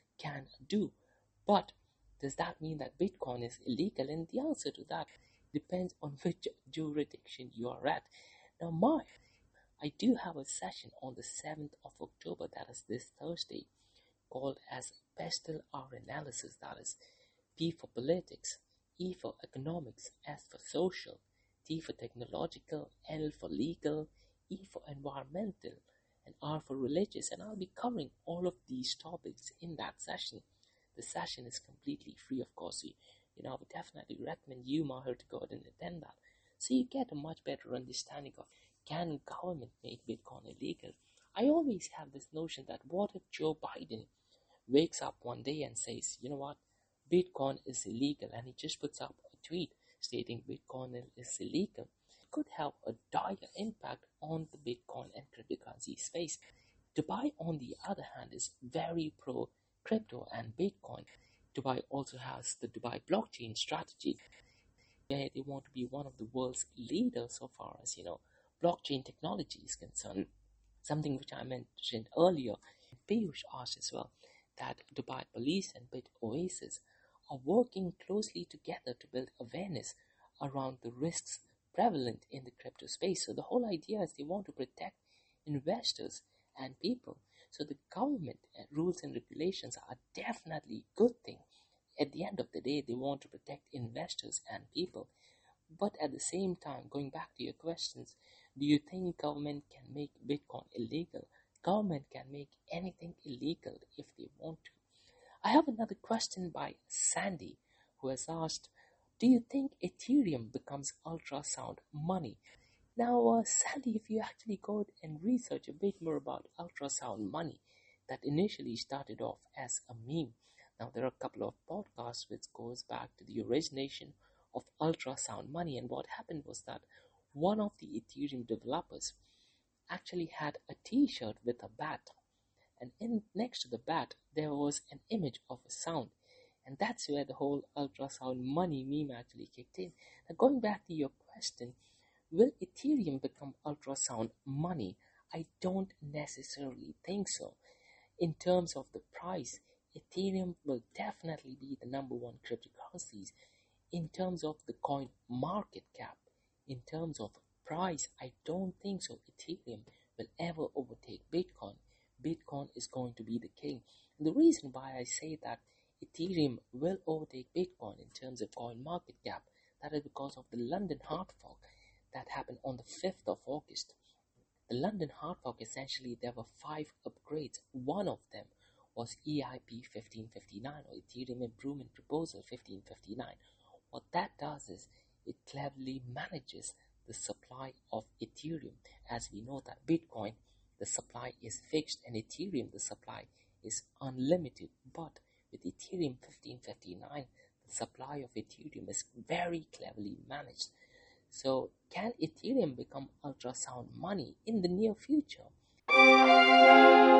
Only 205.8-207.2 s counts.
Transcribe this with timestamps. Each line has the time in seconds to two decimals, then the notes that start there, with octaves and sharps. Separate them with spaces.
205.92 C4 G4 D6
206.27 F5
206.61 C4 F4 G#4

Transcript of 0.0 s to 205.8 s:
can do. But does that mean that Bitcoin is illegal? And the answer to that depends on which jurisdiction you are at. Now, my I do have a session on the 7th of October, that is this Thursday, called as Pestle R Analysis, that is P for Politics, E for Economics, S for Social, T for Technological, L for Legal, E for Environmental, and R for Religious, and I'll be covering all of these topics in that session. The session is completely free, of course. You, you know, I would definitely recommend you, Mahir, to go ahead and attend that so you get a much better understanding of can government make Bitcoin illegal? I always have this notion that what if Joe Biden wakes up one day and says, you know what, Bitcoin is illegal, and he just puts up a tweet stating Bitcoin is illegal. Could have a dire impact on the Bitcoin and cryptocurrency space. Dubai, on the other hand, is very pro crypto and Bitcoin. Dubai also has the Dubai blockchain strategy. Where they want to be one of the world's leaders so far as you know blockchain technology is concerned, something which I mentioned earlier, Piyush asked as well, that Dubai Police and Bit Oasis are working closely together to build awareness around the risks prevalent in the crypto space. So the whole idea is they want to protect investors and people. So the government uh, rules and regulations are definitely a good thing. At the end of the day, they want to protect investors and people. But at the same time, going back to your questions, do you think government can make Bitcoin illegal? Government can make anything illegal if they want to. I have another question by Sandy who has asked, do you think Ethereum becomes ultrasound money? Now, uh, Sandy, if you actually go and research a bit more about ultrasound money, that initially started off as a meme. Now, there are a couple of podcasts which goes back to the origination of ultrasound money, and what happened was that one of the Ethereum developers actually had a t-shirt with a bat and in next to the bat there was an image of a sound and that's where the whole ultrasound money meme actually kicked in now going back to your question will ethereum become ultrasound money i don't necessarily think so in terms of the price ethereum will definitely be the number one cryptocurrencies in terms of the coin market cap in terms of price, I don't think so. Ethereum will ever overtake Bitcoin. Bitcoin is going to be the king. And the reason why I say that Ethereum will overtake Bitcoin in terms of coin market cap. That is because of the London hard fork that happened on the 5th of August. The London hard fork essentially there were five upgrades. One of them was EIP 1559 or Ethereum Improvement Proposal 1559. What that does is it cleverly manages the supply of Ethereum. As we know that Bitcoin, the supply is fixed and Ethereum, the supply is unlimited. But with Ethereum 1559, the supply of Ethereum is very cleverly managed. So can Ethereum become ultrasound money in the near future?